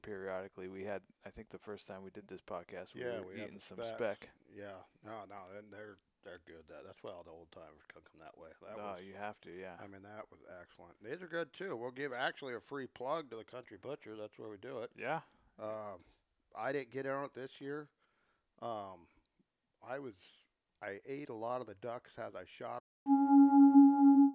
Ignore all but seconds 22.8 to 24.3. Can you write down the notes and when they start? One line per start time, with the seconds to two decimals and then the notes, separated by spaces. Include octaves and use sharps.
23.08 C#4
23.82 C#4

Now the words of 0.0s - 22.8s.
periodically. We had, I think, the first time we did this podcast, we yeah, were we eating some speck. Yeah, no, no, and they're they're good. That that's why all the old timers come come that way. That Oh, was, you have to, yeah. I mean, that was excellent. These are good too. We'll give actually a free plug to the Country Butcher. That's where we do it. yeah. Um, I didn't get on it this year. Um, I was I ate a lot of the ducks as I shot